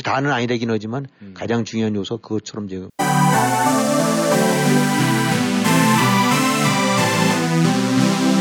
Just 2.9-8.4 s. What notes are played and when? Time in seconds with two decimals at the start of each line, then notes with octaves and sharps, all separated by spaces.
2.99 D3 F#3 B3 G5 B5
3.32 B2 A3 C4 F#5 A5
3.65 D3 A3 C4 D5
3.99 E3 A3 C4
4.31 D3 F#3 A3 C4 G5 B5
4.65 D3 G3 B3
4.98 C3 E3 A3
5.31 A2 G3 B3
5.64 C3 E3 A3 C4 A5 C6
5.97 B2 G3 B3 B5 D6
6.30 D3 A3 C4 C6 E6
6.64 B2 G3 C4 B5 D6
6.97 A2 E3 G3 C4 A5 C6
7.30 E3 B3
7.64 B2 G3 C4
7.97 C3 E3 G3 C4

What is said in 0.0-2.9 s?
다는 아니되긴 하지만 음. 가장 중요한 요소 그것처럼